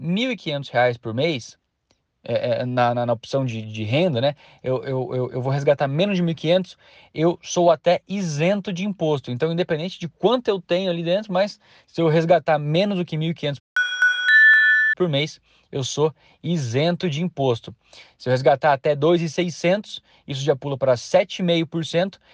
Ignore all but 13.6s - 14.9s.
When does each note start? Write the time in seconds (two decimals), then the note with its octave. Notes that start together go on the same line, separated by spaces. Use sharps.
13.76 F#6
14.02 F#6
14.28 A6
14.54 F#6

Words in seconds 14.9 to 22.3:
por mês, eu sou isento de imposto. Se eu resgatar até 2.600, isso já pula para 7,5%.